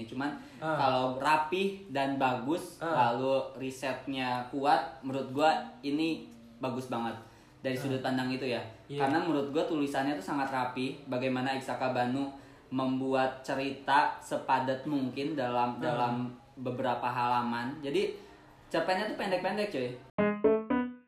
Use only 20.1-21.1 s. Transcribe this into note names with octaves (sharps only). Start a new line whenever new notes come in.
G#3
A3
B3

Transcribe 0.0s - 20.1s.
Cuman Ah. kalau rapih dan bagus, Ah. lalu risetnya kuat, menurut gua ini bagus banget dari sudut pandang itu ya. Iya. Karena menurut gue tulisannya tuh sangat rapi. Bagaimana Iksaka Banu membuat cerita sepadat mungkin dalam Hmm. dalam beberapa halaman. Jadi cerpennya tuh pendek-pendek cuy.